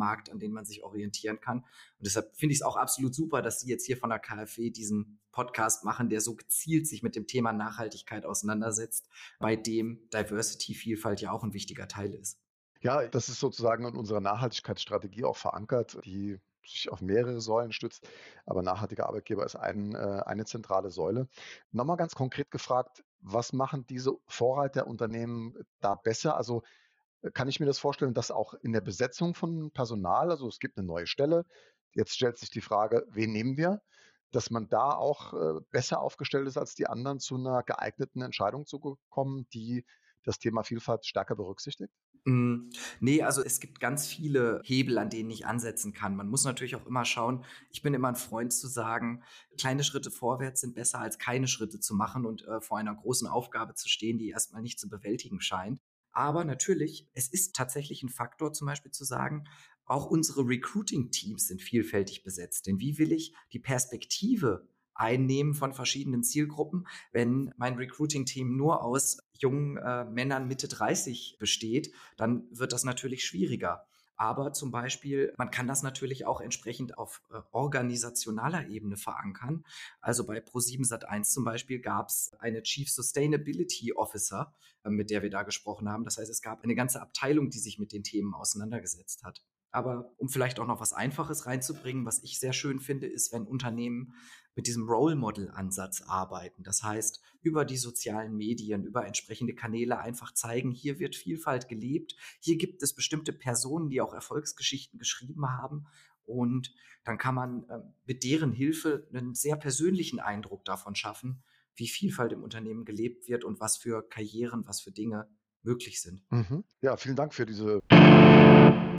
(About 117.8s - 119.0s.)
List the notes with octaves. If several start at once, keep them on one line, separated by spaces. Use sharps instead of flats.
D3 F3 A3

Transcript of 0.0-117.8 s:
Markt, an denen man sich orientieren kann. Und deshalb finde ich es auch absolut super, dass Sie jetzt hier von der KfW diesen Podcast machen, der so gezielt sich mit dem Thema Nachhaltigkeit auseinandersetzt, bei dem Diversity, Vielfalt ja auch ein wichtiger Teil ist. Ja, das ist sozusagen in unserer Nachhaltigkeitsstrategie auch verankert, die sich auf mehrere Säulen stützt. Aber nachhaltiger Arbeitgeber ist ein, äh, eine zentrale Säule. Nochmal ganz konkret gefragt, was machen diese Vorreiterunternehmen da besser? Also äh, kann ich mir das vorstellen, dass auch in der Besetzung von Personal, also es gibt eine neue Stelle, jetzt stellt sich die Frage, wen nehmen wir? Dass man da auch äh, besser aufgestellt ist als die anderen, zu einer geeigneten Entscheidung zu kommen, die das Thema Vielfalt stärker berücksichtigt? Mm, nee, also es gibt ganz viele Hebel, an denen ich ansetzen kann. Man muss natürlich auch immer schauen, ich bin immer ein Freund zu sagen, kleine Schritte vorwärts sind besser als keine Schritte zu machen und äh, vor einer großen Aufgabe zu stehen, die erstmal nicht zu bewältigen scheint. Aber natürlich, es ist tatsächlich ein Faktor, zum Beispiel zu sagen, auch unsere Recruiting-Teams sind vielfältig besetzt. Denn wie will ich die Perspektive Einnehmen von verschiedenen Zielgruppen. Wenn mein Recruiting-Team nur aus jungen äh, Männern Mitte 30 besteht, dann wird das natürlich schwieriger. Aber zum Beispiel, man kann das natürlich auch entsprechend auf äh, organisationaler Ebene verankern. Also bei Pro7 Sat1 zum Beispiel gab es eine Chief Sustainability Officer, äh, mit der wir da gesprochen haben. Das heißt, es gab eine ganze Abteilung, die sich mit den Themen auseinandergesetzt hat. Aber um vielleicht auch noch was Einfaches reinzubringen, was ich sehr schön finde, ist, wenn Unternehmen mit diesem Role Model Ansatz arbeiten. Das heißt, über die sozialen Medien, über entsprechende Kanäle einfach zeigen, hier wird Vielfalt gelebt. Hier gibt es bestimmte Personen, die auch Erfolgsgeschichten geschrieben haben. Und dann kann man äh, mit deren Hilfe einen sehr persönlichen Eindruck davon schaffen, wie Vielfalt im Unternehmen gelebt wird und was für Karrieren, was für Dinge möglich sind. Mhm. Ja, vielen Dank für diese